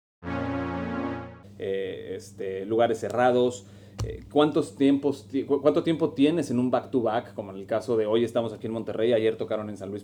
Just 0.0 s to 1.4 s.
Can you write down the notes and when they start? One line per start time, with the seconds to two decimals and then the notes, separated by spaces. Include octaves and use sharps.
0.22 F2 A#2 C#4